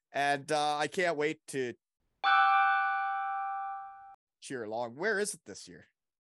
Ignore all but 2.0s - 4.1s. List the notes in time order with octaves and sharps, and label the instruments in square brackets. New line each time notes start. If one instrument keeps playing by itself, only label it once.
[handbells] G5 C#6 D6 E6 F#6 G6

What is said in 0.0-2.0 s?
and uh, I can't wait to